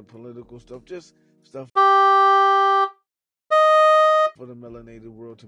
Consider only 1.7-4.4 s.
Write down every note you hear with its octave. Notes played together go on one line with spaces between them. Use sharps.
G4
D#5